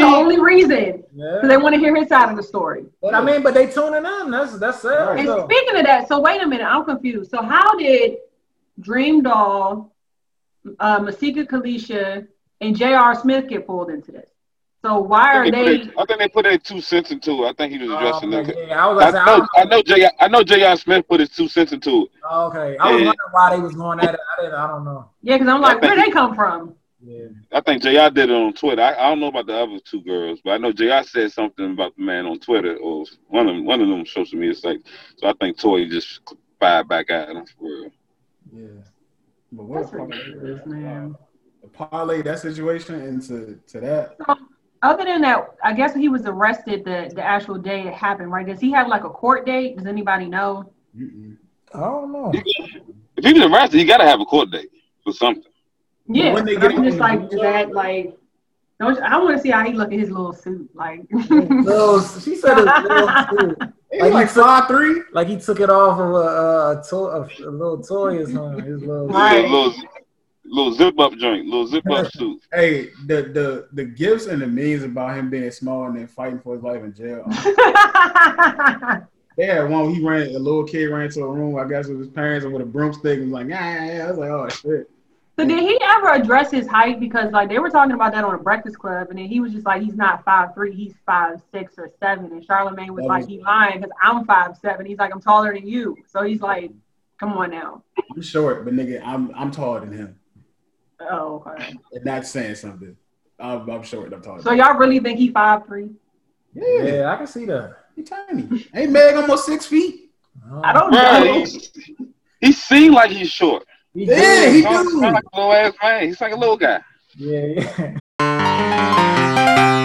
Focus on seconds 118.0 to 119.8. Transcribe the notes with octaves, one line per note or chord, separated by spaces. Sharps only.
D3 C6
G2
A#5
G#3
G#5
G2
C6
F3 A#5
C3
C4 G5
F5
C3 G5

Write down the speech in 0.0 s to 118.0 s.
the only reason. yeah. Because they want to hear his side of the story. But I mean, but they tuning in. That's that's sad. And though. speaking of that, so wait a minute, I'm confused. So how did Dream Doll, uh, Masika Kalysha, and J.R. Smith get pulled into this? So why I are think, they they? put I think they put their two cents into it. I think he was addressing Oh, that. okay, I was I gonna say, I know, don't- I know, J. I know J.R. Smith put his two cents into it. okay, I was Yeah. wondering why they was going at it. I didn't. I don't know. Yeah, because I'm like, where they come from? Yeah. I think J.R. did it on Twitter. I, I don't know about the other two girls, but I know J.R. said something about the man on Twitter or one of them, one of them social media sites. So I think Tory just fired back at him for real. Yeah. But what That's a parlay, ridiculous, man. Parlay that situation into to that. Other than that, I guess he was arrested the, the actual day it happened, right? Does he have like a court date? Does anybody know? Mm-mm. I don't know. If he was arrested, he got to have a court date for something. Yeah, when they but get I'm just like, the is that like? Don't I want to see how he look in his little suit, like. Little, she said it was little suit. He's Like, like he took- five three. Like he took it off of a, a, a, to- a, a little toy or something. His little, Right. Little, little, little zip up joint, little zip up suit. Hey, the the the gifts and the memes about him being small and then fighting for his life in jail. They had one he ran a little kid ran into a room, I guess with his parents and with a broomstick and was like, yeah, yeah, yeah. I was like, oh shit. So did he ever address his height? Because like they were talking about that on the Breakfast Club, and then he was just like, he's not five three, he's five six or seven. And Charlemagne was That like, was- he lying because I'm five seven. He's like, I'm taller than you. So he's like, come on now. I'm short, but nigga, I'm I'm taller than him. Oh, okay. And that's saying something. I'm, I'm short, I'm taller. So y'all really think he five three? Yeah, yeah, I can see that. he tiny. Hey Meg almost six feet. I don't Bruh, know. he's, he seemed like he's short. He Yeah, did. he He sound do. like a little ass man. He's like a little guy. Yeah, yeah.